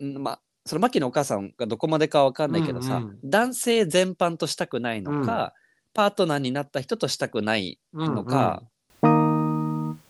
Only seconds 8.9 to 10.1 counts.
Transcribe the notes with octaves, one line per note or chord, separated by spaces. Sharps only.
D#3 A#3 D#4 A#5 D#6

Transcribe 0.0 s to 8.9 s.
あそのマッキーのお母さんがどこまでかわかんないけどさ、うんうん男性全般としたくないのか、パートナーになった人としたくないのか、